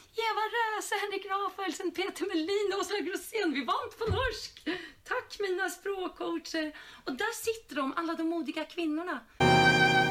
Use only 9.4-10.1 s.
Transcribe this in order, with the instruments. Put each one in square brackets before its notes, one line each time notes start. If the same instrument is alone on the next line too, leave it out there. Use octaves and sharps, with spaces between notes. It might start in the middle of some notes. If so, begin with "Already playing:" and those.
Already playing: [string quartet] E2 C3 D#3 F#3 A#3 [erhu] G5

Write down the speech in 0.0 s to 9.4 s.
Eva Röse, Henrik Rafaelsen, Peter Melin, Åsa Grosén. Vi vann på norsk. Tack mina språkcoacher. Och där sitter de, alla de modiga kvinnorna